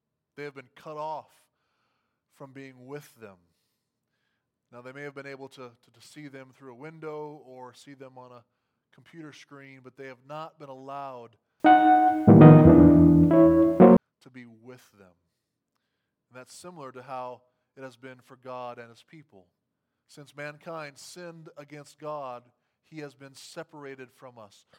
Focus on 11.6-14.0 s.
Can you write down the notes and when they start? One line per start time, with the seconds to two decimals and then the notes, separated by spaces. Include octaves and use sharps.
11.64 D#4 F#5
12.27 A2 D#3 E3 G3 A#3
12.41 D#3 F3 B3 D#5
12.65 E2 E3 D4
13.31 E4 C#5
13.80 F#3 A#3 C5 C#5